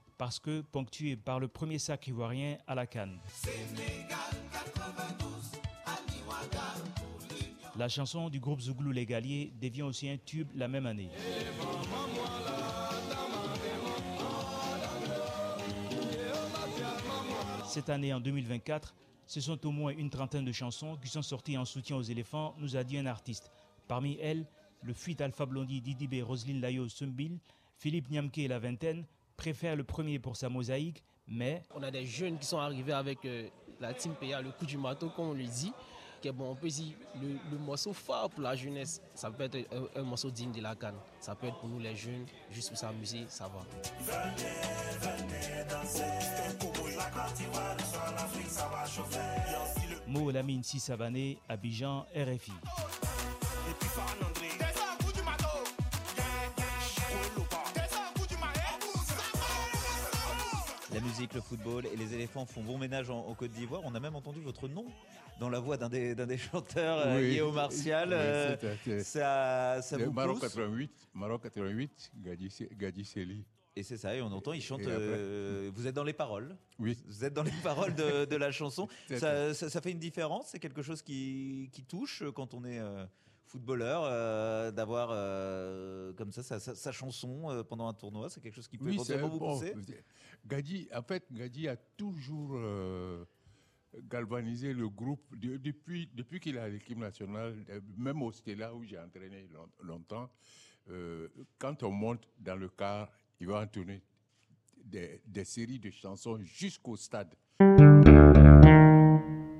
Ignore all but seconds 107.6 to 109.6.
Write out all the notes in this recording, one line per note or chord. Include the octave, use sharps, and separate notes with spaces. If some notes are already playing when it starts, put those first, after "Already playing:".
Already playing: G3
D3
D2
D2
D#3